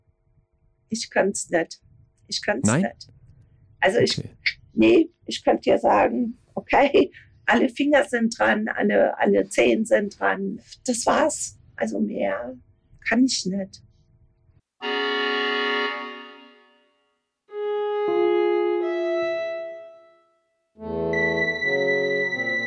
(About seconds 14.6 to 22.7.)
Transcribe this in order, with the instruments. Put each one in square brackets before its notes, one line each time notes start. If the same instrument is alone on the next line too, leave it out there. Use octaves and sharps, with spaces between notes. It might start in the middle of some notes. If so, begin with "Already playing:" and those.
[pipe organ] B3 C#4 F#4 G#4 D5 A#5
[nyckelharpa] G#4
[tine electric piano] F4
[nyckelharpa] E5
[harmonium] E2 A3
[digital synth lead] B6
[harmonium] C#3 F#3
A#2 C4